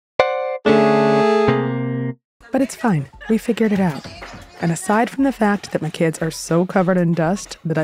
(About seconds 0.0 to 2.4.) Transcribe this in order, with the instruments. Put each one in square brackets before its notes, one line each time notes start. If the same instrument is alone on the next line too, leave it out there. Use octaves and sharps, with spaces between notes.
[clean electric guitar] C5 D5 F#5
[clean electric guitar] D3 C#4 D4 [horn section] A3 G#4
[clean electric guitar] C3 A#3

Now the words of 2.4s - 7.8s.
But it's fine, we figured it out. And aside from the fact that my kids are so covered in dust that I